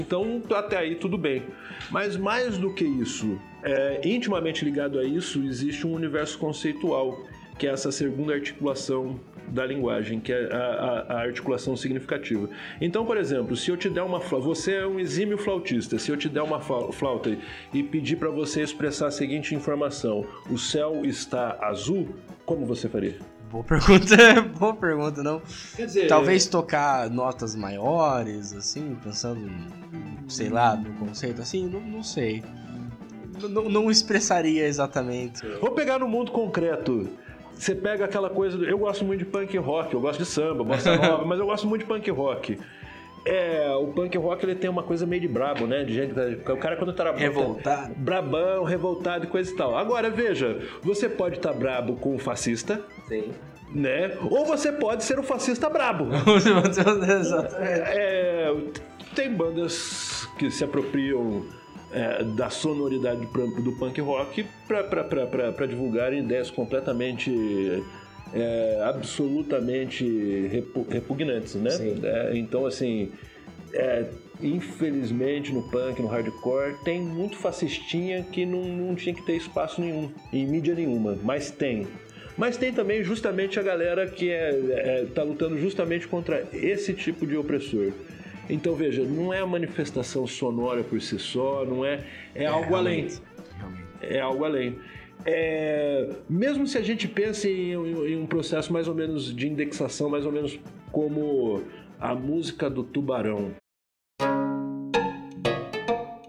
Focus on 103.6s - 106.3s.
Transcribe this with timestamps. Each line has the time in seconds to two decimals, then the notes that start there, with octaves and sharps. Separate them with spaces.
104.20 C#3 G#3 C#4
104.94 A#4 G#5 A5
105.45 A#2 C#5 D#5 E5
105.73 A4
105.88 A#3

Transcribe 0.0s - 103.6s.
Então, até aí tudo bem. Mas mais do que isso, é, intimamente ligado a isso, existe um universo conceitual, que é essa segunda articulação da linguagem, que é a, a, a, articulação significativa. Então, por exemplo, se eu te der uma flauta, você é um exímio flautista, se eu te der uma flauta e pedir para você expressar a seguinte informação: o céu está azul, como você faria? Boa pergunta, boa pergunta, não. Quer dizer, talvez tocar notas maiores, assim, pensando, sei lá, no conceito assim, não, não sei. Não, não expressaria exatamente. Vou pegar no mundo concreto você pega aquela coisa. Do, eu gosto muito de punk rock, eu gosto de samba, bossa nova, mas eu gosto muito de punk rock. É, o punk rock ele tem uma coisa meio de brabo, né? De gente, o cara quando tá revoltado, brabão, revoltado e coisa e tal. Agora veja, você pode estar tá brabo com o fascista. Sim. Né? Ou você pode ser um fascista brabo. Exatamente. É, tem bandas que se apropriam é, da sonoridade do, do punk rock para divulgar ideias completamente é, absolutamente repugnantes, né? É, então, assim, é, infelizmente no punk, no hardcore, tem muito fascistinha que não, não tinha que ter espaço nenhum, em mídia nenhuma, mas tem. Mas tem também justamente a galera que é, é, tá lutando justamente contra esse tipo de opressor. Então veja, não é a manifestação sonora por si só, não é, é, é algo além. Realmente. É algo além. É, mesmo se a gente pense em, em, um processo mais ou menos de indexação, mais ou menos como a música do tubarão.